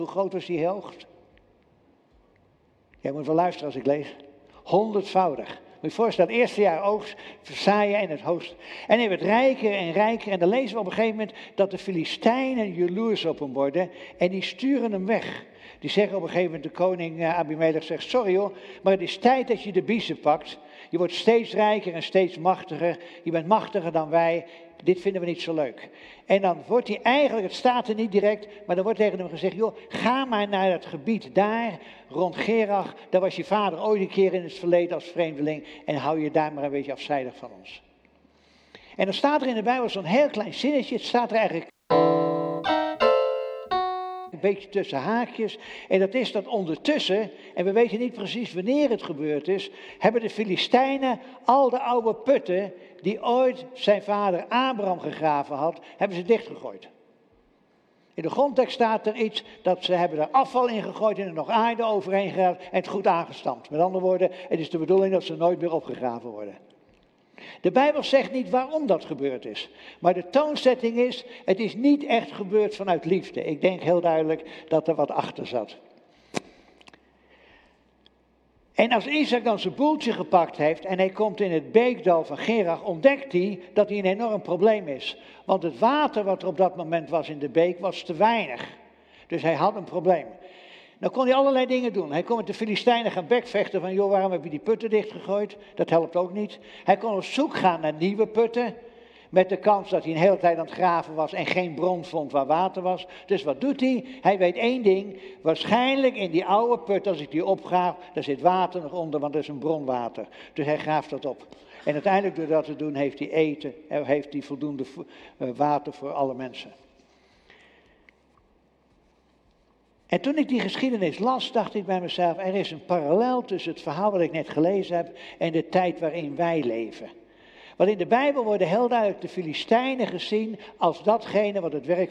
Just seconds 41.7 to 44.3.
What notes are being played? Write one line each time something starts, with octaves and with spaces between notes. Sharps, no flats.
D3 E3
D#4 E5 F#5 G5 D6
A4 C5 D5 E5 F5
F#4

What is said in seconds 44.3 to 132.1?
een beetje tussen haakjes. En dat is dat ondertussen, en we weten niet precies wanneer het gebeurd is, hebben de Filistijnen al de oude putten die ooit zijn vader Abraham gegraven had, hebben ze dichtgegooid. In de grondtekst staat er iets dat ze hebben er afval in gegooid en er nog aarde overheen gehaald en het goed aangestampt. Met andere woorden, het is de bedoeling dat ze nooit meer opgegraven worden. De Bijbel zegt niet waarom dat gebeurd is. Maar de toonzetting is, het is niet echt gebeurd vanuit liefde. Ik denk heel duidelijk dat er wat achter zat. En als Isaac dan zijn boeltje gepakt heeft en hij komt in het beekdal van Gerach, ontdekt hij dat hij een enorm probleem is. Want het water wat er op dat moment was in de beek was te weinig. Dus hij had een probleem. Dan kon hij allerlei dingen doen. Hij kon met de Filistijnen gaan bekvechten van, joh, waarom heb je die putten dichtgegooid? Dat helpt ook niet. Hij kon op zoek gaan naar nieuwe putten. Met de kans dat hij een hele tijd aan het graven was en geen bron vond waar water was. Dus wat doet hij? Hij weet één ding. Waarschijnlijk in die oude put, als ik die opgraaf, daar zit water nog onder, want dat is een bronwater. Dus hij graaft dat op. En uiteindelijk door dat te doen heeft hij eten, heeft hij voldoende eh, water voor alle mensen. En toen ik die geschiedenis las, dacht ik bij mezelf, er is een parallel tussen het verhaal wat ik net gelezen heb en de tijd waarin wij leven. Want in de Bijbel worden heel duidelijk de Filistijnen gezien als datgene wat het werk